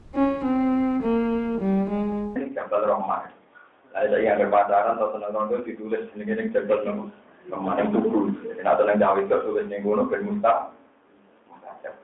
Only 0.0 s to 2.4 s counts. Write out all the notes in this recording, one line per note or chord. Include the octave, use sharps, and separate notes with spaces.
C#4
C4
A#3
G3
G#3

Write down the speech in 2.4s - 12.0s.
ini Jabal Rahman. Ada saya yang berpacaran atau senang itu ditulis ini ini Jabal Rahman yang tubuh. Nah, atau yang jauh itu tulis yang gunung bermusta.